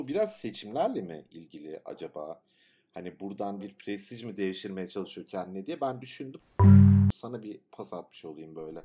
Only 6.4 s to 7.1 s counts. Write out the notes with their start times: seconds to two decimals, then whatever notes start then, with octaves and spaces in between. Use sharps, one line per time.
6.60 G2
6.64 G3
6.68 C#3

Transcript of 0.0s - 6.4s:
Bu biraz seçimlerle mi ilgili acaba? Hani buradan bir prestij mi devşirmeye çalışıyor kendine diye ben düşündüm.